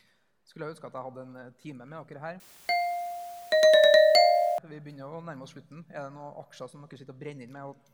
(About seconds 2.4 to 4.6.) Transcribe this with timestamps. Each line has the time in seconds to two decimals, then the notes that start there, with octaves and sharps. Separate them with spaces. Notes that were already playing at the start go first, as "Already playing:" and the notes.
2.69 F5
3.52 D#5
3.63 D#5
3.74 D5
3.84 D5
3.94 D#5
4.15 F5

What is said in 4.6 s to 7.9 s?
for Vi begynner å nærme oss slutten. Er det noen aksjer som dere sitter og brenner inn med? Og,